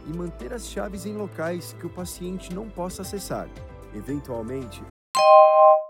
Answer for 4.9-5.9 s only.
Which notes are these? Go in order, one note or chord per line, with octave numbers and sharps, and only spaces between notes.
D#5 G5 C6